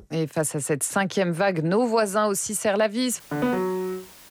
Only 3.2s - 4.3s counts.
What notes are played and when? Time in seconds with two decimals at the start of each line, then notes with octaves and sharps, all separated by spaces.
3.31 D3
3.42 B3
3.53 F#3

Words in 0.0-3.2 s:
Et face à cette cinquième vague, nos voisins aussi serrent la vis.